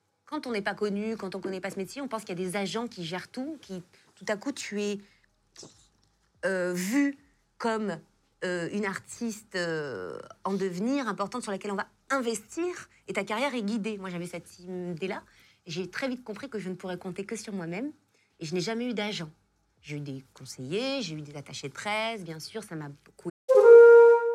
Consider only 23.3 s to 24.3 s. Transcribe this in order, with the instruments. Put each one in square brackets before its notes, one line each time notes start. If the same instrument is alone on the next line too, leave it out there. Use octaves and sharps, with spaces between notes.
[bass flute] C5
G#4
A#4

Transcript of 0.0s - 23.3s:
quand on n'est pas connu, quand on ne connaît pas ce métier, on pense qu'il y a des agents qui gèrent tout, qui tout à coup tu es euh, vue comme euh, une artiste euh, en devenir importante sur laquelle on va investir et ta carrière est guidée. Moi j'avais cette idée-là. et J'ai très vite compris que je ne pourrais compter que sur moi-même et je n'ai jamais eu d'agent. J'ai eu des conseillers, j'ai eu des attachés de presse, bien sûr, ça m'a beaucoup